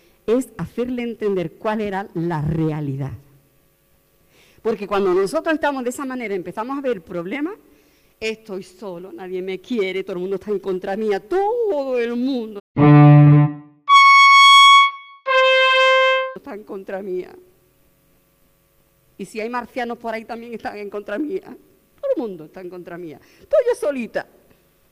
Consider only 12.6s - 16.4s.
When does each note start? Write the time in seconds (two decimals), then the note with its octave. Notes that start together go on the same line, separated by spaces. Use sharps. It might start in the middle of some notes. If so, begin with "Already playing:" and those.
12.79 D3
13.90 C#6
15.28 C5